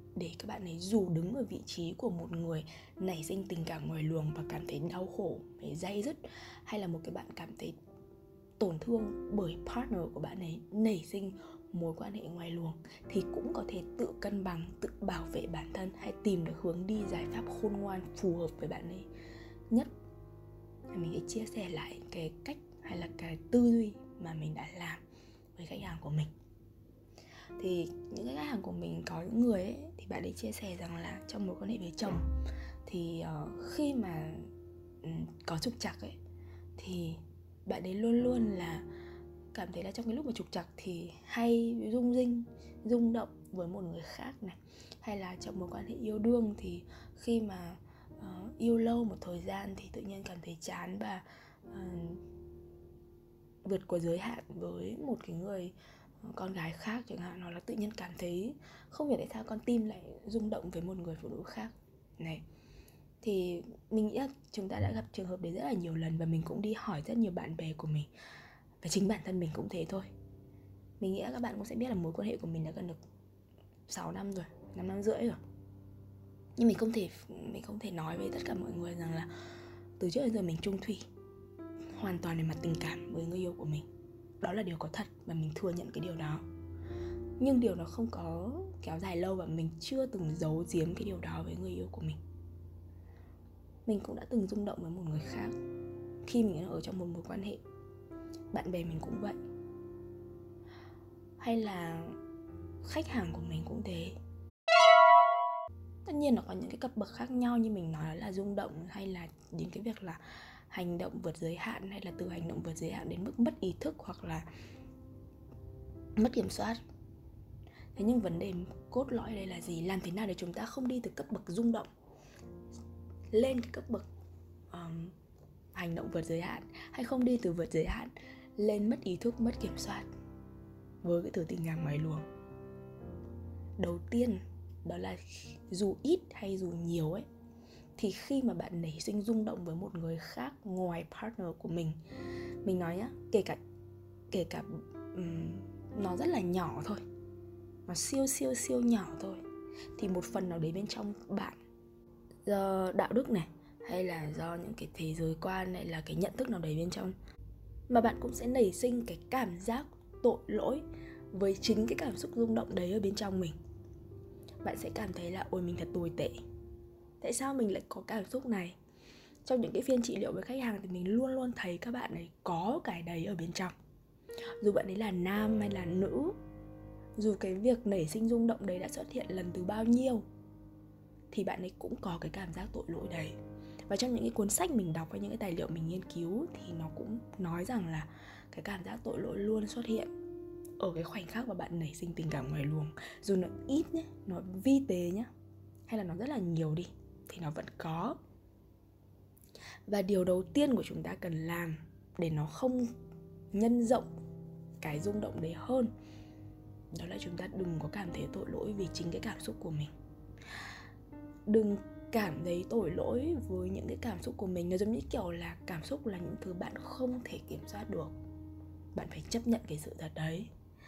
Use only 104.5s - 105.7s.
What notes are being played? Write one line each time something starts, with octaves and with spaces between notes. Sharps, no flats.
E5 F5 B5 C#6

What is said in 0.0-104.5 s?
để các bạn ấy dù đứng ở vị trí của một người nảy sinh tình cảm ngoài luồng và cảm thấy đau khổ, phải dây dứt hay là một cái bạn cảm thấy tổn thương bởi partner của bạn ấy nảy sinh mối quan hệ ngoài luồng thì cũng có thể tự cân bằng, tự bảo vệ bản thân hay tìm được hướng đi giải pháp khôn ngoan phù hợp với bạn ấy nhất. Mình sẽ chia sẻ lại cái cách hay là cái tư duy mà mình đã làm với khách hàng của mình thì những cái khách hàng của mình có những người ấy thì bạn ấy chia sẻ rằng là trong mối quan hệ với chồng thì uh, khi mà um, có trục trặc ấy thì bạn ấy luôn luôn là cảm thấy là trong cái lúc mà trục trặc thì hay rung rinh rung động với một người khác này. Hay là trong mối quan hệ yêu đương thì khi mà uh, yêu lâu một thời gian thì tự nhiên cảm thấy chán và uh, vượt qua giới hạn với một cái người con gái khác chẳng hạn hoặc là tự nhiên cảm thấy không hiểu tại sao con tim lại rung động với một người phụ nữ khác. Này, thì mình nghĩ là chúng ta đã gặp trường hợp đấy rất là nhiều lần và mình cũng đi hỏi rất nhiều bạn bè của mình. Và chính bản thân mình cũng thế thôi. Mình nghĩ là các bạn cũng sẽ biết là mối quan hệ của mình đã gần được 6 năm rồi 5 năm rưỡi rồi. Nhưng mình không thể, mình không thể nói với tất cả mọi người rằng là từ trước đến giờ mình trung thủy, hoàn toàn về mặt tình cảm với người yêu của mình đó là điều có thật và mình thừa nhận cái điều đó. Nhưng điều đó không có kéo dài lâu và mình chưa từng giấu giếm cái điều đó với người yêu của mình. Mình cũng đã từng rung động với một người khác khi mình ở trong một mối quan hệ. Bạn bè mình cũng vậy. Hay là khách hàng của mình cũng thế.